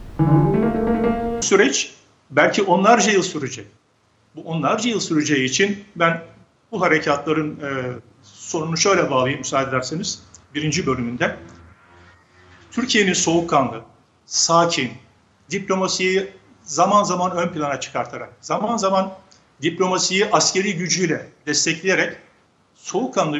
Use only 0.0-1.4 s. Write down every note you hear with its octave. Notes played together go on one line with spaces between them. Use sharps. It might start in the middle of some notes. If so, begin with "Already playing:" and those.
E3
D3
E3
F3
G3
A3
A#3
A3
A#3
A3
A#3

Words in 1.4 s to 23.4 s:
süreç belki onlarca yıl sürecek. Bu onlarca yıl süreceği için ben bu harekatların e, sonunu şöyle bağlayayım müsaade ederseniz. Birinci bölümünde Türkiye'nin soğukkanlı, sakin, diplomasiyi zaman zaman ön plana çıkartarak, zaman zaman diplomasiyi askeri gücüyle destekleyerek soğukkanlı